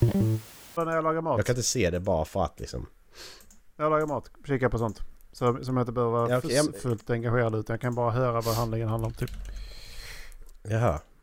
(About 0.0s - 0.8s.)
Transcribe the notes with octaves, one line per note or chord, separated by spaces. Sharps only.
A#2
G2
G3
A2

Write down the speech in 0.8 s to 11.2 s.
det när jag lagar mat? Jag kan inte se det bara för att liksom. När jag lagar mat. Kika på sånt. Så, som jag inte behöver vara Ja, ja, fullt engagerad utan jag kan bara höra vad handlingen handlar om. Typ. Jaha.